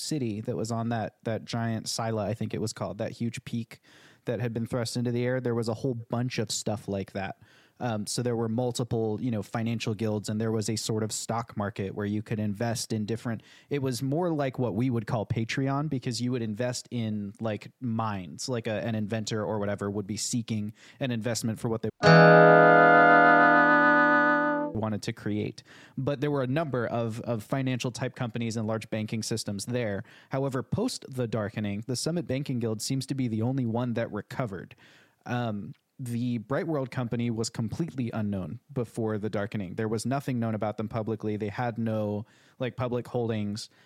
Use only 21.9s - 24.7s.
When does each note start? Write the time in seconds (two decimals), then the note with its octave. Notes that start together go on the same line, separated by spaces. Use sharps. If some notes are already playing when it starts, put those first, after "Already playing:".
22.03 E3 G#3 B3 D4 F5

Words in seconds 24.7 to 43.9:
wanted to create. But there were a number of of financial type companies and large banking systems there. However, post the darkening, the Summit Banking Guild seems to be the only one that recovered. Um, the Bright World company was completely unknown before the darkening. There was nothing known about them publicly. They had no like public holdings.